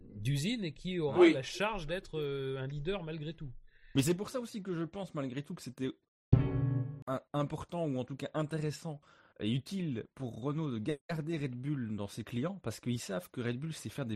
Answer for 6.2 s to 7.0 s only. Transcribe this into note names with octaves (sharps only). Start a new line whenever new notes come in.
B2 D3 C#4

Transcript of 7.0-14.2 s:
important ou en tout cas intéressant et utile pour Renault de garder Red Bull dans ses clients parce qu'ils savent que Red Bull sait faire des